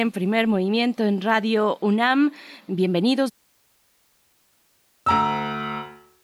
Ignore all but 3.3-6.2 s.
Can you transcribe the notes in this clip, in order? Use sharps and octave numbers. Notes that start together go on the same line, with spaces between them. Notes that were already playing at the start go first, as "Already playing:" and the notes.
D2 A#5 E6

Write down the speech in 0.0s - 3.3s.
en Primer Movimiento en Radio UNAM. Bienvenidos,